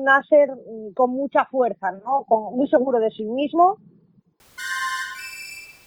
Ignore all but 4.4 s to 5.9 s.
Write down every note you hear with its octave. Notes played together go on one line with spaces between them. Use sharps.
C6 F#6 G6 A6 A#6
D7 E7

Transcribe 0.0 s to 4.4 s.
Nasser con mucha fuerza, ¿no? Muy seguro de sí mismo.